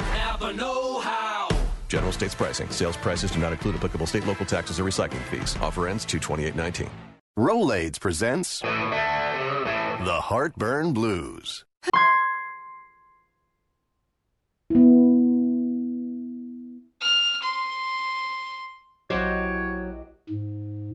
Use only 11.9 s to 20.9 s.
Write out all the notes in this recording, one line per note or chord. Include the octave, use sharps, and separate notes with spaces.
C6 G#6
B3 E4
F6
C6
A#1 F#3 E4 F#4 G4 C5 C#5 D#5
G#2